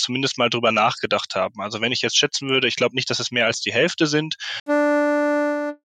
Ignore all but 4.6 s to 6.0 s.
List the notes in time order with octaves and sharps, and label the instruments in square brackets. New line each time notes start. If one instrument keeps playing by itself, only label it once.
[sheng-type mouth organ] D4